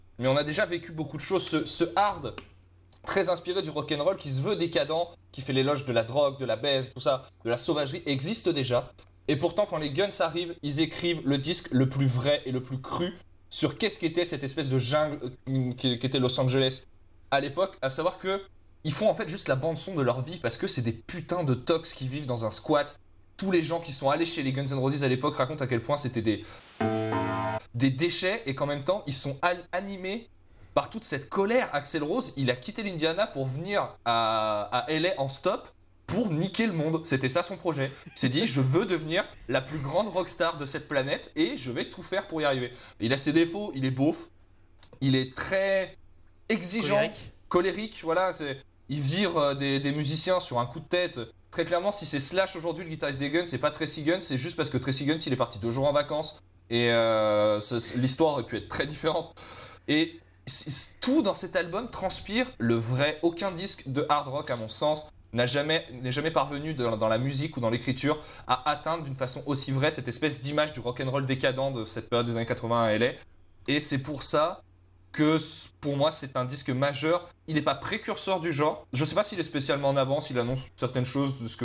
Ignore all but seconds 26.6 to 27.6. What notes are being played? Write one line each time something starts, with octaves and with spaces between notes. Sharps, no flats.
A2
F#2